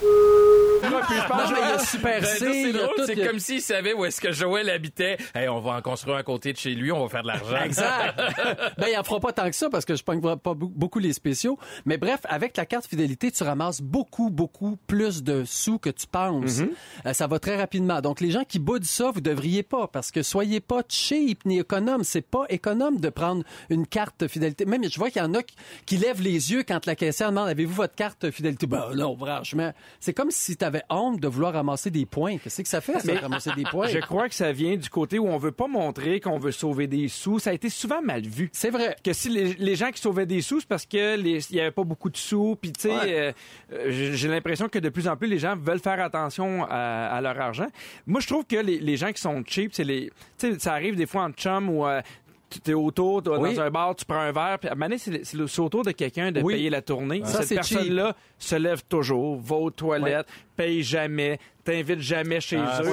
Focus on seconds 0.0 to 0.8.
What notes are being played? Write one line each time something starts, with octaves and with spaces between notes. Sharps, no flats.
G#4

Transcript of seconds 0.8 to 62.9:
Je pense qu'il y a Super C. C'est a comme s'il savait où est-ce que Joël habitait. Hey, on va en construire un côté de chez lui, on va faire de l'argent. Exact. ben, il en fera pas tant que ça parce que je pogne pas be- beaucoup les spéciaux. Mais bref, avec la carte fidélité, tu ramasses beaucoup, beaucoup plus de sous que tu penses. Euh, ça va très rapidement. Donc, les gens qui boudent ça, vous devriez pas parce que soyez pas cheap ni économe. C'est pas économe de prendre une carte fidélité. Même, je vois qu'il y en a qui, qui lèvent les yeux quand la caissière demande, avez-vous votre carte fidélité? Ben, non, franchement. C'est comme si tu avais honte de vouloir ramasser des points. Qu'est-ce que ça fait, ça, ramasser des points? Je crois que ça vient du côté où on veut pas montrer qu'on veut sauver des sous. Ça a été souvent mal vu. C'est vrai. que si les, les gens qui sauvaient des sous, c'est parce que il y avait pas beaucoup de sous, puis tu sais, Ouais. euh, euh, j'ai l'impression que de plus en plus les gens veulent faire attention à, à leur argent. Moi, je trouve que les, les gens qui sont cheap, c'est les, tu sais, ça arrive des fois en chum ou euh, tu es autour, t'es Oui. dans un bar, tu prends un verre, puis à un moment donné, c'est autour de quelqu'un de Oui. payer la tournée. Ça, Cette personne-là se lève toujours, va aux toilettes, paye jamais, t'invite jamais chez Ah, eux.